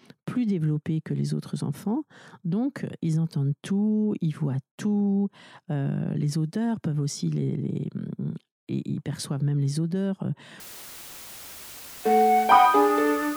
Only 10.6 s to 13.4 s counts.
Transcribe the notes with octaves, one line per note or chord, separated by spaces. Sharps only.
A3 F#5
F#5 G5 B5 D#6
D4 G#4
A4